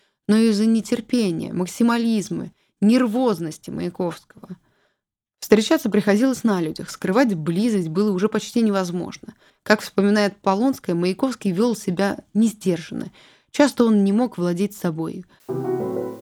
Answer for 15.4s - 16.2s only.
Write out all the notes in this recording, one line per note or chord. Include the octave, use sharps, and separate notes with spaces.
C3 E3 B3 G4
F#4
A2 F#3 C4 B4
B4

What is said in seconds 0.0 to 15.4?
но и из-за нетерпения, максимализма, нервозности Маяковского. Встречаться приходилось на людях, скрывать близость было уже почти невозможно. Как вспоминает Полонская, Маяковский вел себя несдержанно. Часто он не мог владеть собой.